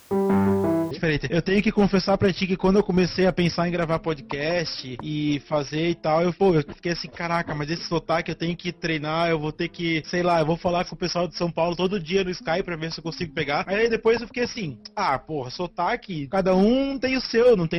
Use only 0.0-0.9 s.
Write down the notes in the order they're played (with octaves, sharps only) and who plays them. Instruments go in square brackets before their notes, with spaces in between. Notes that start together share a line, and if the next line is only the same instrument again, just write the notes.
[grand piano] G3
G2
G3
E3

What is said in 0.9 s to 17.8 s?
diferente. Eu tenho que confessar pra ti que quando eu comecei a pensar em gravar podcast e fazer e tal, eu, pô, eu fiquei assim, caraca, mas esse sotaque eu tenho que treinar, eu vou ter que, sei lá, eu vou falar com o pessoal de São Paulo todo dia no Skype pra ver se eu consigo pegar. Aí depois eu fiquei assim, ah, porra, sotaque, cada um tem o seu, não tem